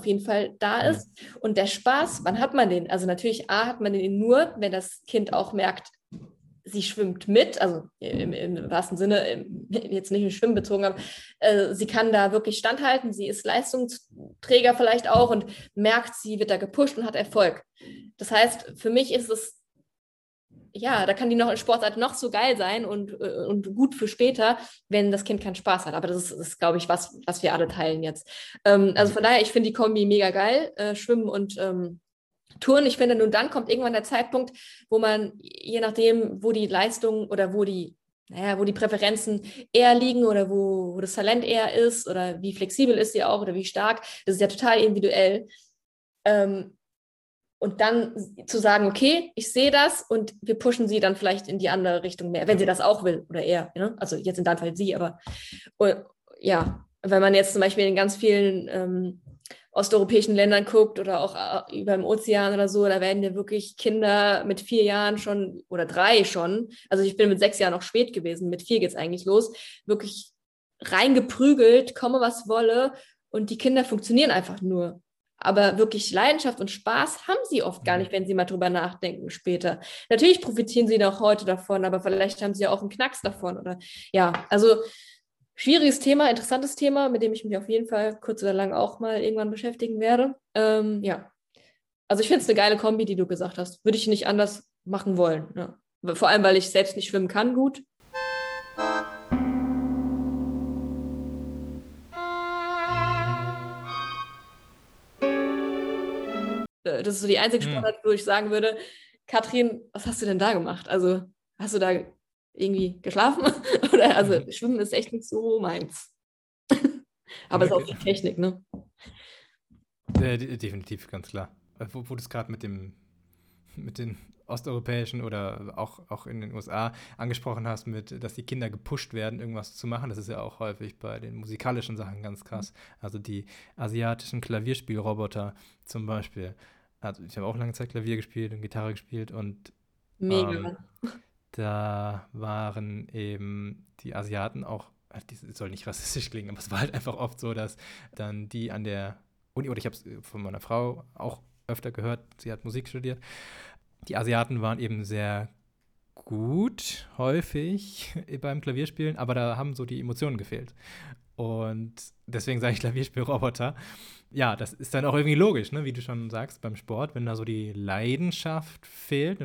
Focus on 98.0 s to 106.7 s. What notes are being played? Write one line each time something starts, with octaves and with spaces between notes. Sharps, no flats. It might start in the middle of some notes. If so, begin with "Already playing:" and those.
C5 A5
A3 D#4 E4 C5 G5 E6
D2 B3 C4
F4
A#1 C6 E6
B2
C#6 D#6 G6
C#4 F#4 G4 A4 C#5 D5
G#3 A#3 E5